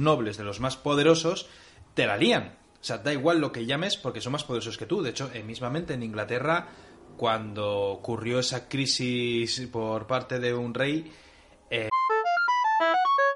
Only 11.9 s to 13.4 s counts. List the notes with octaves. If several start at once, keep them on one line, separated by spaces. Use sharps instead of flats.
C6
A4
F5
F6
B5
A5
E4
F#5
C#6
C#5